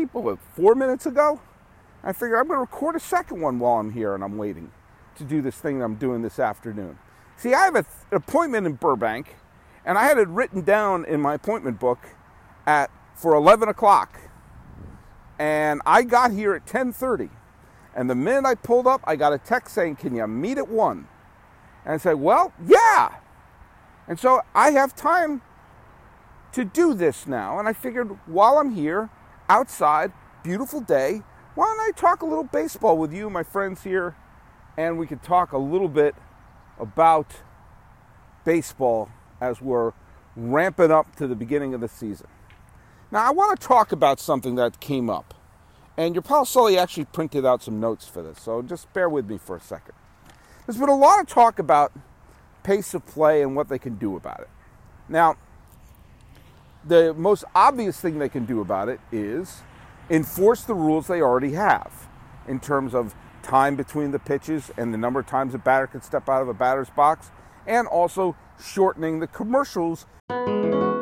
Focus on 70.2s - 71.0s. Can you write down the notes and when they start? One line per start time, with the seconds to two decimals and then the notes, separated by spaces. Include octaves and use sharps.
70.30 B3
70.47 G#3
70.63 E3
70.72 C#4
70.81 F#4